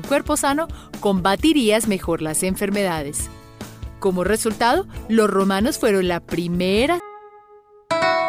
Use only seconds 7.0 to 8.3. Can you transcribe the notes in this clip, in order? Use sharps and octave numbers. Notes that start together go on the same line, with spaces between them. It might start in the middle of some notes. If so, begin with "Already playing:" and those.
Already playing: G#4
E4
F#4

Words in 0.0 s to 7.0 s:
cuerpo sano, combatirías mejor las enfermedades. Como resultado, los romanos fueron la primera